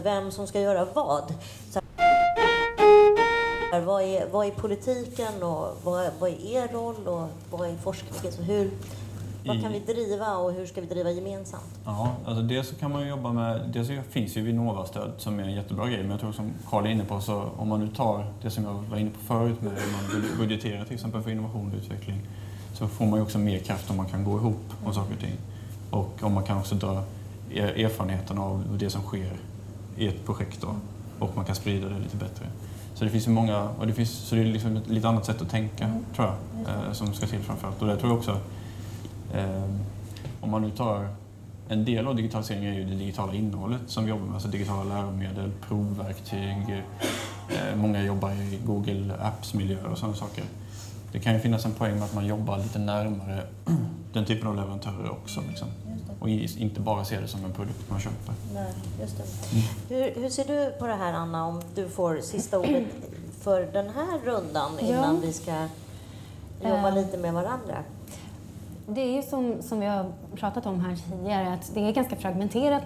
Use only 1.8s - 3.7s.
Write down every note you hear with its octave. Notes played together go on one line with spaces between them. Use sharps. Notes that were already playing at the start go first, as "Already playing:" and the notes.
F5
A#4
G#4
A#4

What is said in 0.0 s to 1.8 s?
Vem som ska göra vad? Så